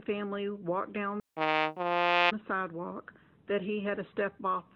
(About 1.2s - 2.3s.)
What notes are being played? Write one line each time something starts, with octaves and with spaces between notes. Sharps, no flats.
D#3
F3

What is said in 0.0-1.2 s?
family walked down